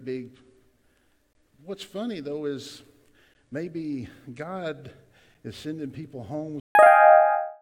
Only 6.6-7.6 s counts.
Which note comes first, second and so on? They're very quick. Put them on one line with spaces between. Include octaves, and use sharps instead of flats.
G#5 D#5 F5 G5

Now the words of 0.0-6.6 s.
big. What's funny, though, is maybe God is sending people home